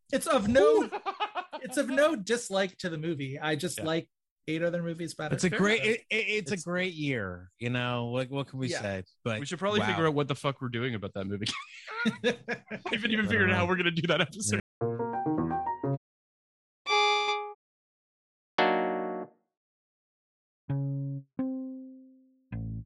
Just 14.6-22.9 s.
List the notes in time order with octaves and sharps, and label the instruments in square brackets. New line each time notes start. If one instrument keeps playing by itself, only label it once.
[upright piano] A#2
A#3
G5
D#3
E2
G5
A#5
C#3
[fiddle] G#4 D6
[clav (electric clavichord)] F#3 A#3 D4 D#4 F#4
[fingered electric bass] C#3
C4
A1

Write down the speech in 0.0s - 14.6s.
It's of no, it's of no dislike to the movie. I just Yeah. like eight other movies better. It's a Fair great it, it- it's, It's- a great year. You know what what can we Yeah. say? But we should probably wow. figure out what the fuck we're doing about that movie. I haven't even figured out how we're going to do that episode.